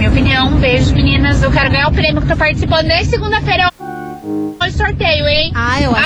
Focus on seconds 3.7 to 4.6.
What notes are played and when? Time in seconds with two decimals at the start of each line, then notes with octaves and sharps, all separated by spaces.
3.80 D2 F4 F#4 F#5 G5
4.23 G#2 D#3